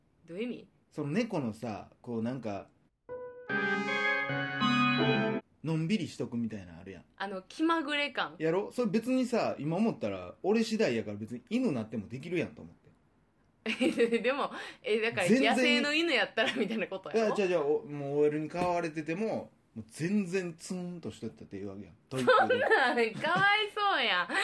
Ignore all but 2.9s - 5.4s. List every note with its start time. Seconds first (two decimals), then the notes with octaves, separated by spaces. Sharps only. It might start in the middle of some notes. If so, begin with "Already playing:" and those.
3.09 B4
3.49 C#3 G3 G#3 G4 G#4
3.88 C5 C#5 G#5
4.29 C#3 C#4 F#5
4.61 G#3 B3 C6 D#6
4.98 C3 E4 A4 G5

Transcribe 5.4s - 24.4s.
のんびりしとくみたいなのあるやん。あの、気まぐれ感。やろ？それ別にさ、今思ったら、俺次第やから別に犬なってもできるやんと思って。でも、え、だから全然野生の犬やったらみたいなこといや、やろ？じゃあじゃあ、おもう OL に飼われてても、もう全然ツーンとしとったって言うわけやん。トイプーで。かわいそうや